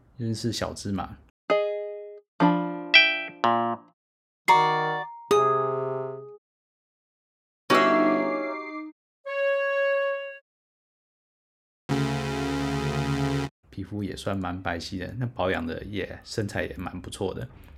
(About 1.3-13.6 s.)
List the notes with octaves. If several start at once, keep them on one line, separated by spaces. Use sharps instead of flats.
G#4 D#5
F3 D4 B5
E5 G5
A#2
D#3 F#4 D5 A#5 C7
C3 G#4 D#6
G1 C#4 D#4 F#4 G4 E5 D6 C7
C#5
D2 C#3